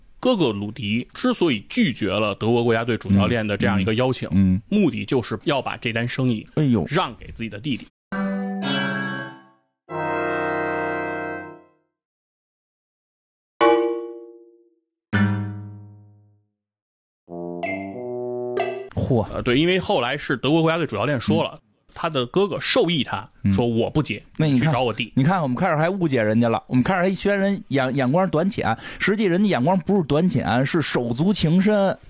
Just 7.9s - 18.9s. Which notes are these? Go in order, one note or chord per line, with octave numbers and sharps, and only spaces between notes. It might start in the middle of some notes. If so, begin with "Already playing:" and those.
G3 B3
A2 C3 E4
F#2 D#3 F4 A#4 C5 E5
E4 F4 A#4 D5 G#5 C#6
G#2 G3 F#6 A6
F2
G2 E5 C7
B2
G4 E5